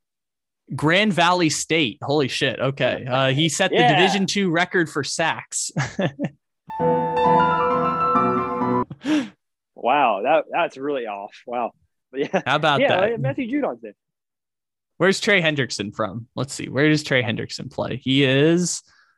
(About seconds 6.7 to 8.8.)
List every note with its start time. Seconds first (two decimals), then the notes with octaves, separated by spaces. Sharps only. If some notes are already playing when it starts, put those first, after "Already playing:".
Already playing: A5
6.79 E3 B3
7.17 A5
7.24 E3 B3 B5
7.40 F6
7.51 E6
7.60 D6
7.70 E3 B3 C6
7.85 E6
8.00 E6
8.15 B2 B3 D6
8.38 C6
8.61 B2 B3 B5